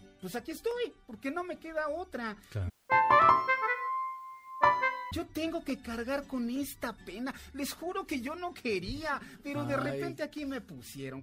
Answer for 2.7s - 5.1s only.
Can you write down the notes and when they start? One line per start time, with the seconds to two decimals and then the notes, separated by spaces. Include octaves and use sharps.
2.91 C5 A5
3.10 D5 C6
3.20 E5 D6
3.29 C6
3.48 C5
3.62 A4
3.67 B4
4.62 D5 B5
4.82 C5